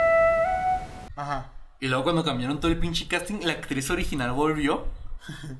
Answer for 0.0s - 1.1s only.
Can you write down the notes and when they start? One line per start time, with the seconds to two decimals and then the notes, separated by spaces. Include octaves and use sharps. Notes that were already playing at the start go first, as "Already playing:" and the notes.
Already playing: E5
0.45 F#5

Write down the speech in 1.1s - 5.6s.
Ajá. Y luego cuando cambiaron todo el pinche casting, la actriz original volvió.